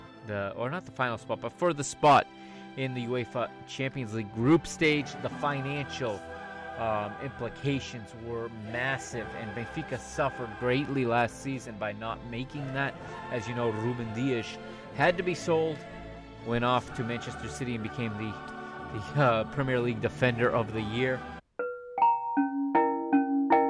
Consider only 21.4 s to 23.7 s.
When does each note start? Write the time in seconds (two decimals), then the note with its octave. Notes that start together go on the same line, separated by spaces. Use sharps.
21.59 B4
21.98 G5 A#5
22.37 C#4
22.75 E4 A#4 D#5 G5
23.13 C#4
23.50 E4 A#4 D#5 G5